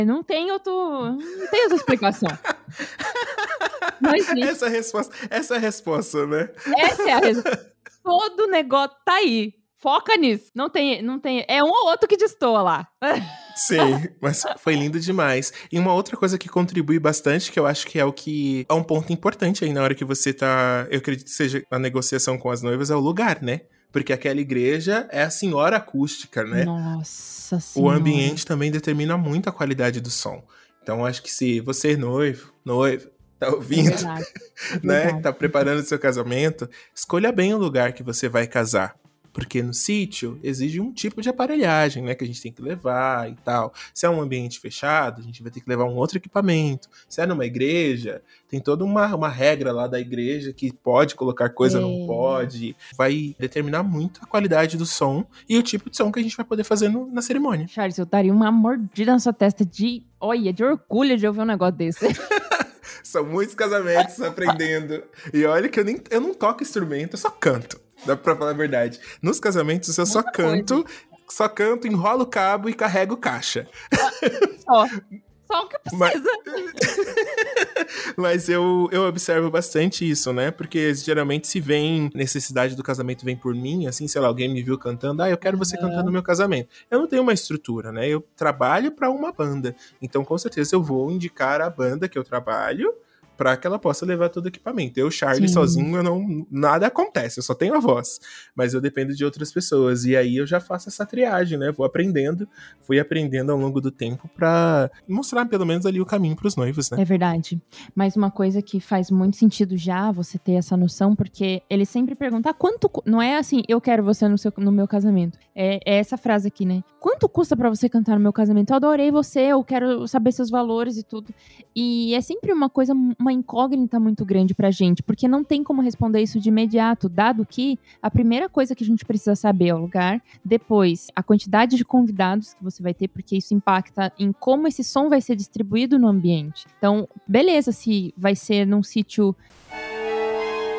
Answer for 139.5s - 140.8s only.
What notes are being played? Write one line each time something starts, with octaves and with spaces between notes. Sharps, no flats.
A3 D#4 F#4 A4 F#5 A5
E5 G#5
G#5 C6